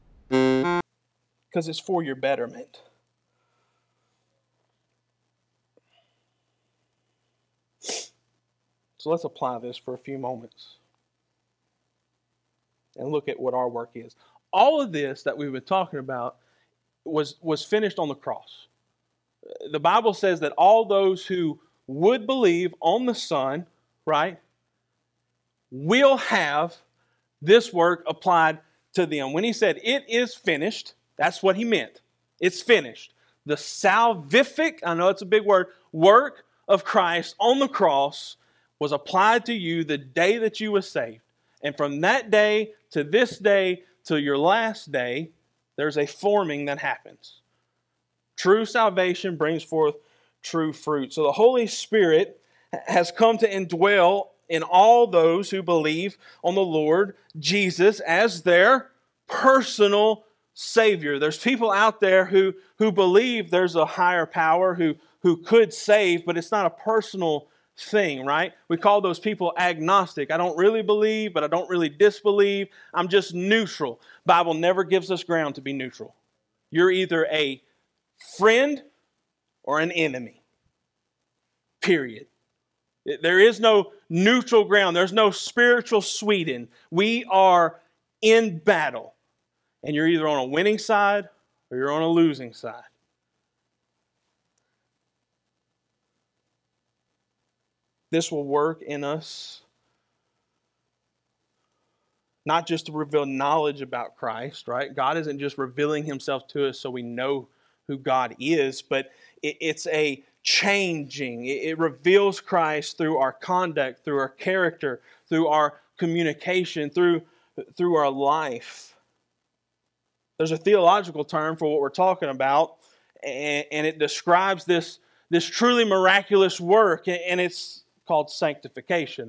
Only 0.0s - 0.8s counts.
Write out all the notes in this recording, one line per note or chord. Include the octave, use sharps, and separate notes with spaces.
C3
F3